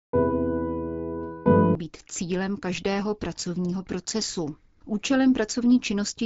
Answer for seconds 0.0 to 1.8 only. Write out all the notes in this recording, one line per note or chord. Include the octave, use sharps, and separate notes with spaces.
E2 C3 E3 B4
G2 F3 A3 B4